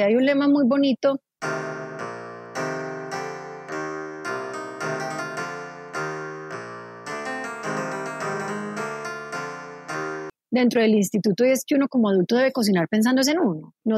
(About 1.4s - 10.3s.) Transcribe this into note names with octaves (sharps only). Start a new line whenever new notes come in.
D2 C3 D#3 F4
A#1 A#2
F2 C3 D#3 G4
F2 D3 G4
D#2 D#3
C2 A#2 F4
D#4
D2 C3 D#3 F4
G4
D#4
F4
F2 D3 F4
D#2 D#3 F4
A#1 A#2
D2 D3 D4
C4
A#3
C2 C3 D#3 G#3
F3
G3
A#3
A#1 G#2 D#3 G3
G3
G#3
D2 D3 A#3
F4
F2 D3 F4
D#2 D#3 F4